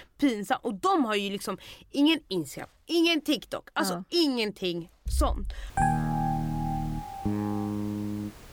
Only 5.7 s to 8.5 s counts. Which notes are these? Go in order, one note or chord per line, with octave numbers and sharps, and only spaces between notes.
D#1 D#2 G5 G#5
G#2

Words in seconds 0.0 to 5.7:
pinsamt. Och de har ju liksom ingen Instagram, ingen TikTok, alltså Ja. ingenting sånt.